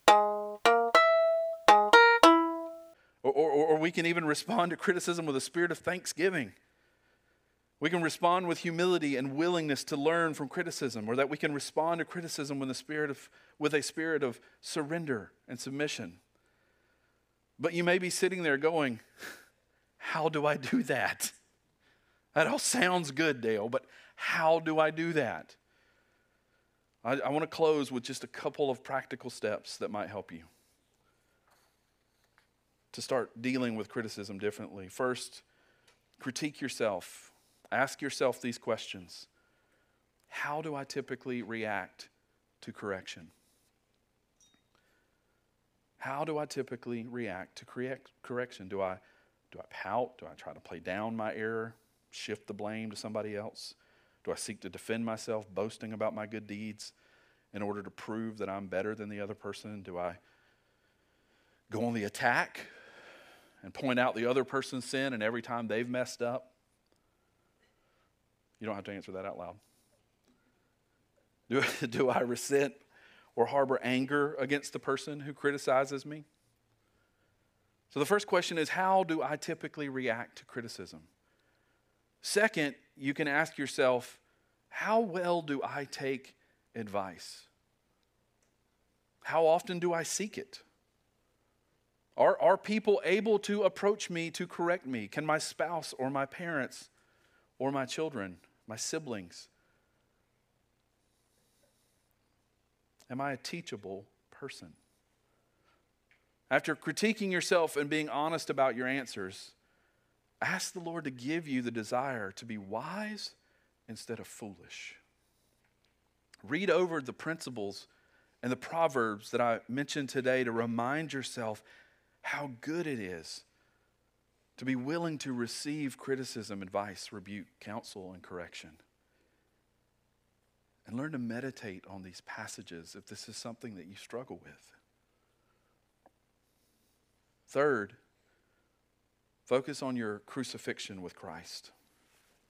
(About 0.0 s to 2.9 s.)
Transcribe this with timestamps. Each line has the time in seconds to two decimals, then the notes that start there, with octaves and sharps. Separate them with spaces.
0.08 G#3
0.65 A#3
0.95 E5
1.68 G#3
1.93 A#4
2.23 E4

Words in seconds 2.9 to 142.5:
Or, or, or we can even respond to criticism with a spirit of thanksgiving. We can respond with humility and willingness to learn from criticism, or that we can respond to criticism with a spirit of, with a spirit of surrender and submission. But you may be sitting there going, How do I do that? That all sounds good, Dale, but how do I do that? I, I want to close with just a couple of practical steps that might help you to start dealing with criticism differently. First, critique yourself Ask yourself these questions How do I typically react to correction? How do I typically react to correct, correction? Do I, do I pout? Do I try to play down my error, shift the blame to somebody else? Do I seek to defend myself, boasting about my good deeds in order to prove that I'm better than the other person? Do I go on the attack and point out the other person's sin and every time they've messed up? You don't have to answer that out loud. Do, do I resent or harbor anger against the person who criticizes me? So the first question is how do I typically react to criticism? Second, you can ask yourself, how well do I take advice? How often do I seek it? Are, are people able to approach me to correct me? Can my spouse or my parents or my children my siblings? Am I a teachable person? After critiquing yourself and being honest about your answers, ask the Lord to give you the desire to be wise instead of foolish. Read over the principles and the proverbs that I mentioned today to remind yourself how good it is to be willing to receive criticism, advice, rebuke, counsel, and correction. And learn to meditate on these passages if this is something that you struggle with. Third, focus on your crucifixion with Christ.